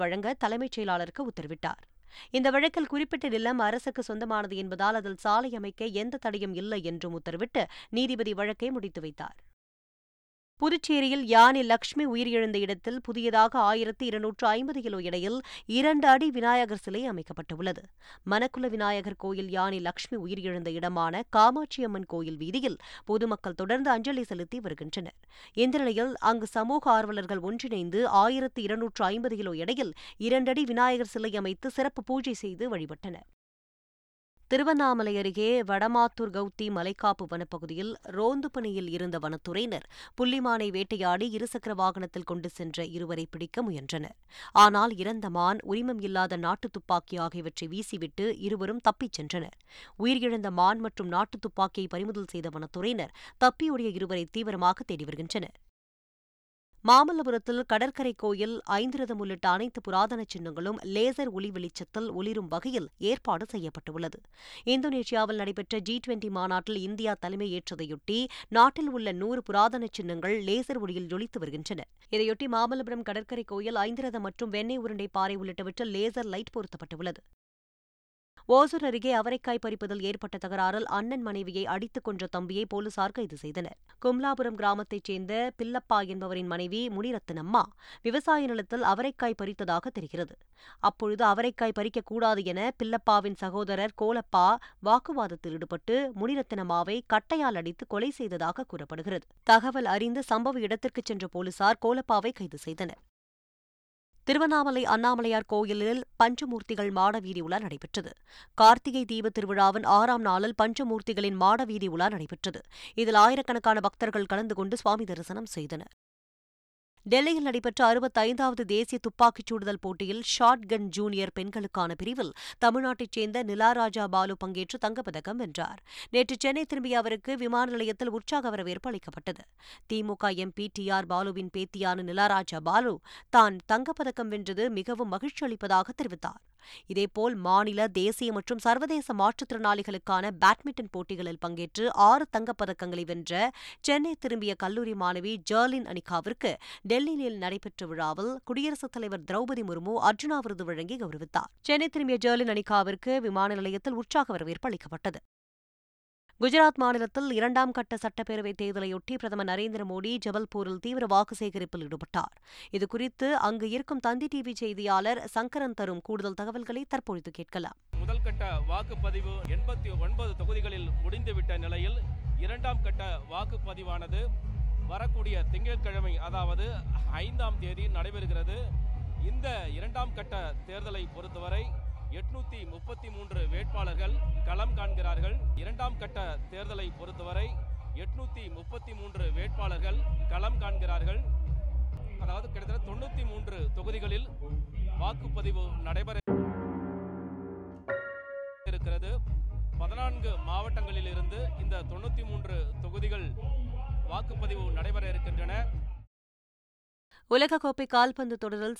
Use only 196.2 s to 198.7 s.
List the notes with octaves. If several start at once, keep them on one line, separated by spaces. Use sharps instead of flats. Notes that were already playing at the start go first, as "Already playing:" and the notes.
C2 F#2 G3
C#5 F6 A#6